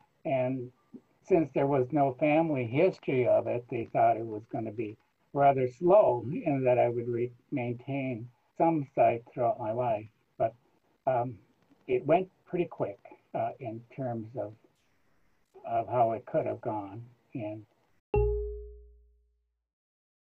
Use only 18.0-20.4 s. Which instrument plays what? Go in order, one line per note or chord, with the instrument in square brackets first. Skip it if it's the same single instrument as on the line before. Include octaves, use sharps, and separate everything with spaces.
[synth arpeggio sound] A#1 G#4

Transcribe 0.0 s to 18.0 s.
and since there was no family history of it, they thought it was going to be rather slow and that I would re- maintain some sight throughout my life. But um, it went pretty quick uh, in terms of of how it could have gone, and